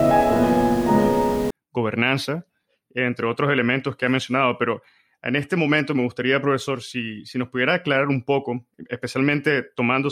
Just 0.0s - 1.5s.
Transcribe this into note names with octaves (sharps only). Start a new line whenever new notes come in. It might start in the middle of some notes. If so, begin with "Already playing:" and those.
Already playing: C#3 E3 B3 D#5 E5
G#5
A#2 F#3 B3
C#3 G#3 B3 A#5